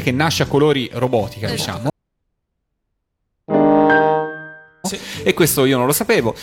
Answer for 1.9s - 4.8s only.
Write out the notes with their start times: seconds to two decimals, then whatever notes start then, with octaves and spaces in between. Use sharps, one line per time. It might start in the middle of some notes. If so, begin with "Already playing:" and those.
3.50 D#3 G#3 D4
3.90 G6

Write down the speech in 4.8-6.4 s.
Sì. E questo io non lo sapevo.